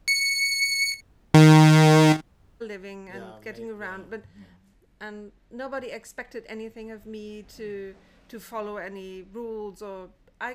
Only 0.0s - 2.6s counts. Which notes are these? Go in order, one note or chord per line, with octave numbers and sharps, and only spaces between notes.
C#7
D#3